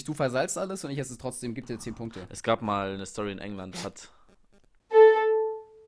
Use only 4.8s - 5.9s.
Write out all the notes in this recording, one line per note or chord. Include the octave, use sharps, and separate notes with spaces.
A4